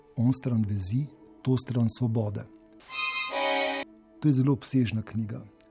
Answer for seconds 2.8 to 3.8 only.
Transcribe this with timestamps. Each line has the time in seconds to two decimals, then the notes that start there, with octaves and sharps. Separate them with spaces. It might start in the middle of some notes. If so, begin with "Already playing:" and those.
2.92 C6 D#6 E6
3.30 C#4 D#4 G4 D#5 F#5 B5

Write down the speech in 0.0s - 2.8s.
on stran vezi, to stran svobode.